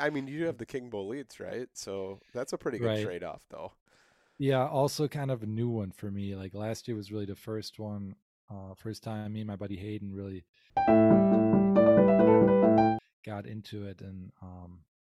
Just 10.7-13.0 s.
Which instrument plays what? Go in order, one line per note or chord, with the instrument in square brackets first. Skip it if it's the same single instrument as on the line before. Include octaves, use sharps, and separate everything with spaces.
[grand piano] G5
A2 E5
G3
A2
G3
A2 D5
D5
G3 B4
E5
A2 B4
A4
B4
G3
B4
A2 E5
G5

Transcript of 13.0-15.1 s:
got into it. And, um,